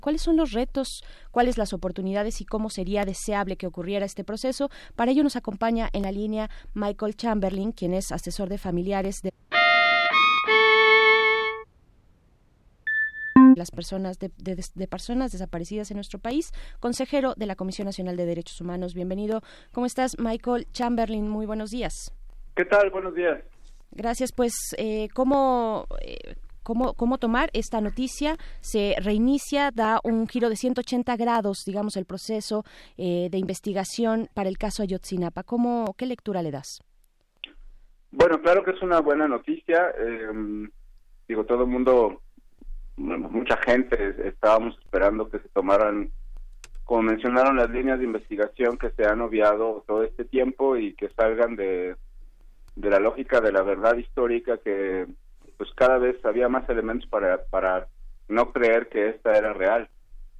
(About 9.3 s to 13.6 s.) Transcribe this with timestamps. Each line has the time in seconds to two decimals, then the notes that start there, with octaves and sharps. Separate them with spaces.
9.52 D#5 F5
10.12 C#6 D#6
10.46 A4 C#6
12.87 A6
13.36 C4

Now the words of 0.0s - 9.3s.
¿Cuáles son los retos? ¿Cuáles las oportunidades y cómo sería deseable que ocurriera este proceso? Para ello nos acompaña en la línea Michael Chamberlain, quien es asesor de familiares de